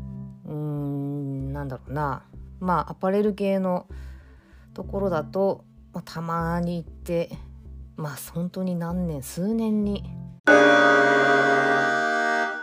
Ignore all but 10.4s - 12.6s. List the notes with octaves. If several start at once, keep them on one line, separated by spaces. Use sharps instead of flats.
C#3 A#3 D4 D#4 G4 G#4 C#5 F#6